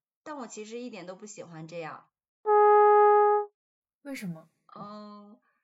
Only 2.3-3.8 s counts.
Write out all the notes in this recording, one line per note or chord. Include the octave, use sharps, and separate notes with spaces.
G#4